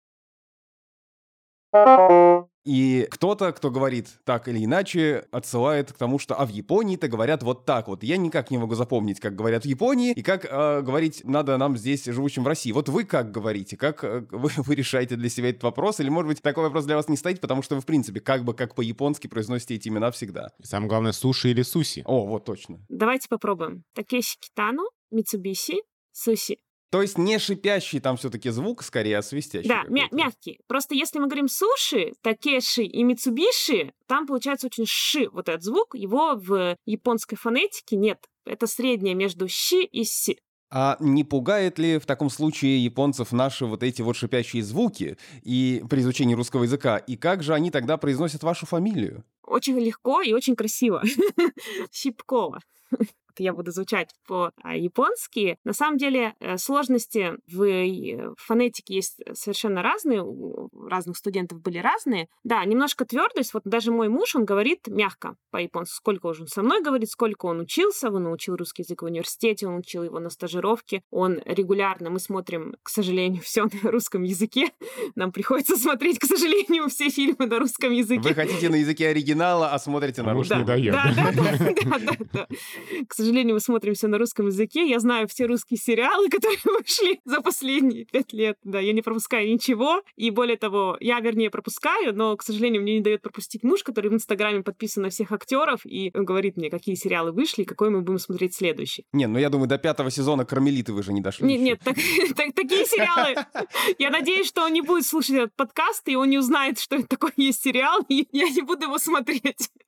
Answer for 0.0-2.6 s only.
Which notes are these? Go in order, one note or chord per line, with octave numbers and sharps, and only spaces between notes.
G#3
C4
F#3
F3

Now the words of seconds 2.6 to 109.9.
И кто-то, кто говорит так или иначе, отсылает к тому, что а в Японии-то говорят вот так вот. Я никак не могу запомнить, как говорят в Японии, и как э, говорить надо нам здесь, живущим в России. Вот вы как говорите? Как э, вы, вы решаете для себя этот вопрос? Или, может быть, такой вопрос для вас не стоит, потому что вы, в принципе, как бы как по-японски произносите эти имена всегда? И самое главное, суши или суси. О, вот точно. Давайте попробуем. Такеши Китану, Митсубиси, Суси. То есть не шипящий там все-таки звук, скорее, а свистящий. Да, мя- мягкий. Просто если мы говорим суши, такеши и мицубиши, там получается очень ши вот этот звук. Его в японской фонетике нет. Это среднее между щи и си. А не пугает ли в таком случае японцев наши вот эти вот шипящие звуки и при изучении русского языка? И как же они тогда произносят вашу фамилию? Очень легко и очень красиво. Щипкова я буду звучать по-японски. На самом деле э, сложности в фонетике есть совершенно разные, у разных студентов были разные. Да, немножко твердость, вот даже мой муж, он говорит мягко по-японски, сколько уже он со мной говорит, сколько он учился, он научил русский язык в университете, он учил его на стажировке, он регулярно, мы смотрим, к сожалению, все на русском языке, нам приходится смотреть, к сожалению, все фильмы на русском языке. Вы хотите на языке оригинала, а смотрите на русском. Да, да, да, да, да, да, да. К сожалению, мы смотрим все на русском языке. Я знаю все русские сериалы, которые вышли за последние пять лет. Да, я не пропускаю ничего. И более того, я, вернее, пропускаю, но, к сожалению, мне не дает пропустить муж, который в Инстаграме подписан на всех актеров, и говорит мне, какие сериалы вышли, какой мы будем смотреть следующий. Не, ну я думаю, до пятого сезона Кармелиты вы же не дошли. Нет, нет, так, так, такие сериалы. Я надеюсь, что он не будет слушать этот подкаст, и он не узнает, что это такое есть сериал, и я не буду его смотреть.